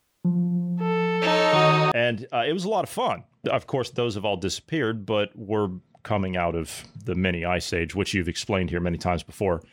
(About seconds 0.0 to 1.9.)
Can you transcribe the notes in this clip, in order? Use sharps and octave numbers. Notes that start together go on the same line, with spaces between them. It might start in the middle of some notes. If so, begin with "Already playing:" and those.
F3
A4
D#4 C#5
D#3 F#4 D#6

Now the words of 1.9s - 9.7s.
And uh, it was a lot of fun. Of course, those have all disappeared, but we're coming out of the mini ice age, which you've explained here many times before.